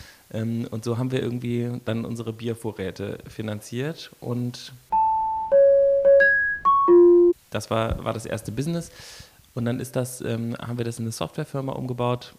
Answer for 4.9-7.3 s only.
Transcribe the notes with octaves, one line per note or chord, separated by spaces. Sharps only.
A5
C#5
C#5
G#6
C#6
F4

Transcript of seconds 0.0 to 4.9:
Und so haben wir irgendwie dann unsere Biervorräte finanziert und